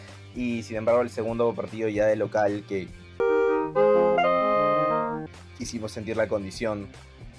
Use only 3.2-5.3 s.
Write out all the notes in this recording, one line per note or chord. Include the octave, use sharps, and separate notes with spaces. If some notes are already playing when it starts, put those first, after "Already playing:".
Already playing: G4 A#4
D#4
D#4
D#3
G#3 G#4 C5
F2
F2
F5
C4 C5 D#5
G#3
D3
D#3
A#3
D#3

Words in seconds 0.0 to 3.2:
Y sin embargo el segundo partido ya de local que